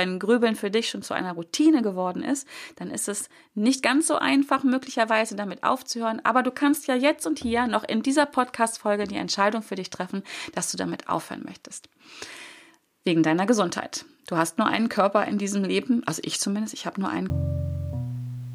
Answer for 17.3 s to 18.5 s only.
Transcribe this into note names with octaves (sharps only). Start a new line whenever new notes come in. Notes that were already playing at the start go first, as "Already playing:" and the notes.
Already playing: F2 C3 D#3 D5
B2